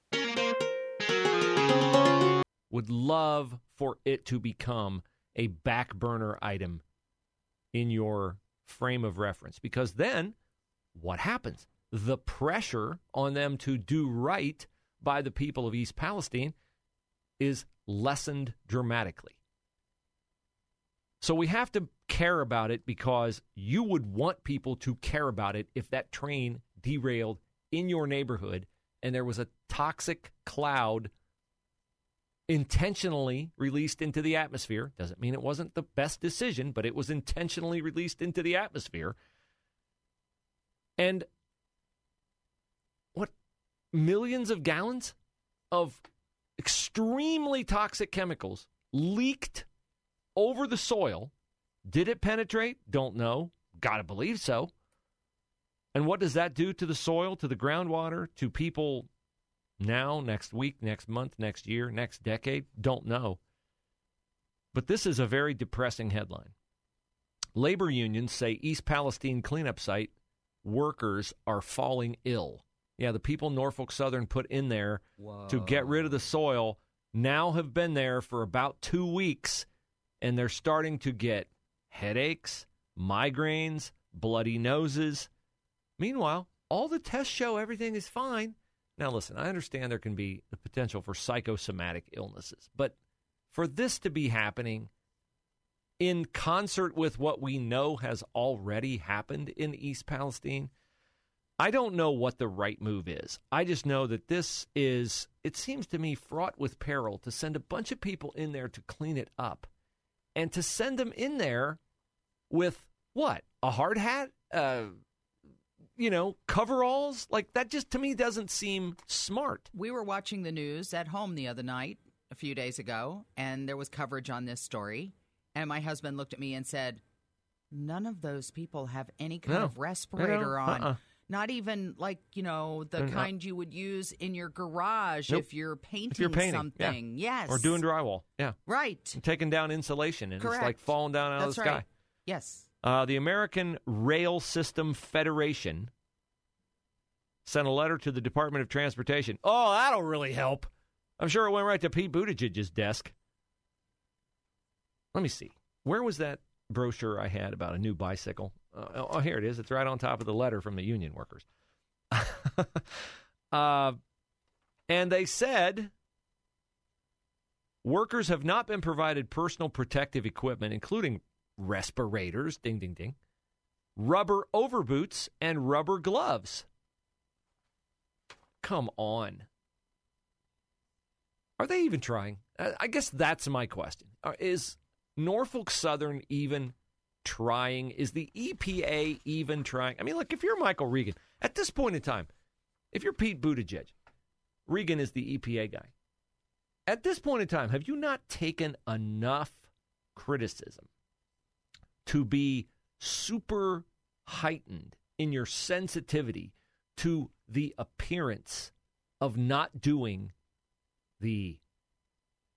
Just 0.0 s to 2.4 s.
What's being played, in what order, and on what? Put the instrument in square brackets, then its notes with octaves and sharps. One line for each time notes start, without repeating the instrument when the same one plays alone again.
[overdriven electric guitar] C#4 [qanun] A#4
[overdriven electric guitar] A#3
[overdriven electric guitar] A#3 [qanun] C5
[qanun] A#4
[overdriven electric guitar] G#3
[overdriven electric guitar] F#3 [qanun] A#4
[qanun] G#4
[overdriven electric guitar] F3
[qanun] A#4
[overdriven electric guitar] C#3 [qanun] G#4
[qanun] C4
C4
C#4
F4
F#4